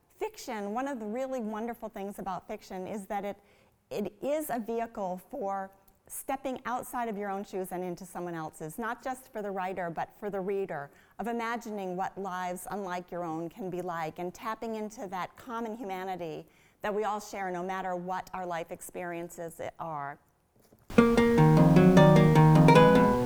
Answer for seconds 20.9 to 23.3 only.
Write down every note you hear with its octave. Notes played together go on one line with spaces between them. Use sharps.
A#3
A#3
D#3
F2
F#3
D#3 D5
A#3
D#3
F2
A#4
G#3 B4
B2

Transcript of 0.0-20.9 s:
fiction, one of the really wonderful things about fiction is that it, it is a vehicle for stepping outside of your own shoes and into someone else's, not just for the writer, but for the reader, of imagining what lives unlike your own can be like and tapping into that common humanity that we all share no matter what our life experiences are.